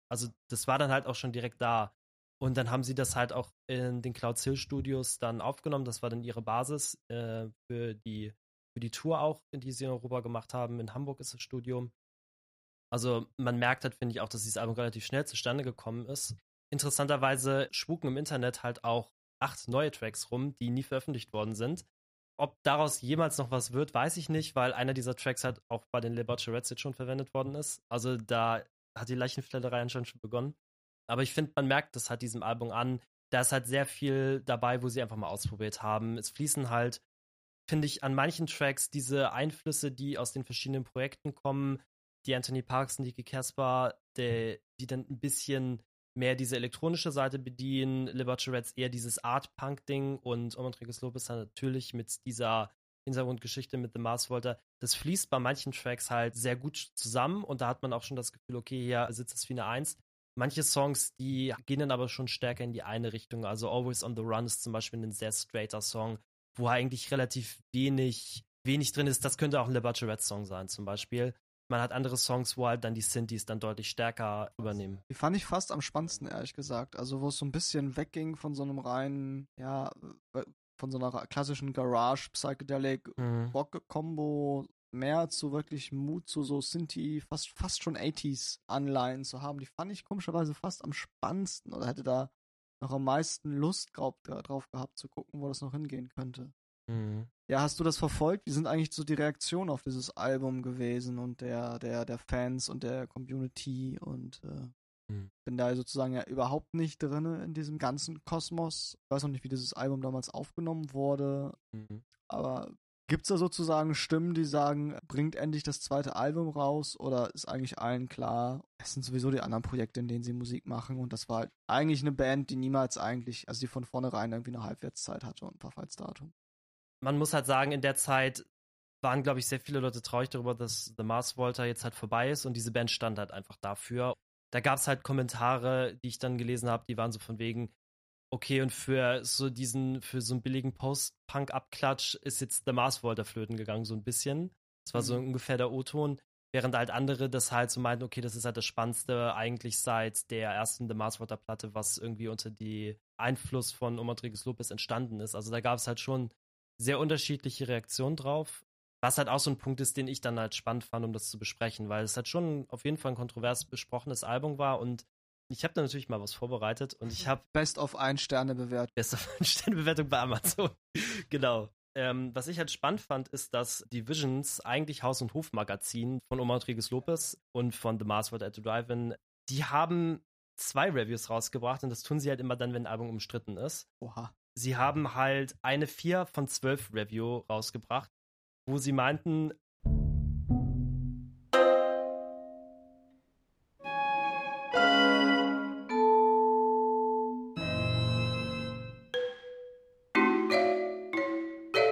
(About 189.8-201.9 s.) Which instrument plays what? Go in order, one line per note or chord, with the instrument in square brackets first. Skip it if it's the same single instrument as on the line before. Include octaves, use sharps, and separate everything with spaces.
[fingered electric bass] E1 D2 A2
F1 A2 C3 B3
[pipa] C4 F4 D#5
[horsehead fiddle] C#5 G#5
[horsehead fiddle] G#3 C#4 [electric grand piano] B4 F5 F6 [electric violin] B5
[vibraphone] B3 A4 A5
[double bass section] F#1 A#2 [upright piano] E3 D#5 [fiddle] C5 E6
[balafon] B4
A3 C4 D#4 E4 F#4 G4
F#4 C#5 D5 E5 F5
E4 C#5
G4 A4 C#5 D5 E5 F5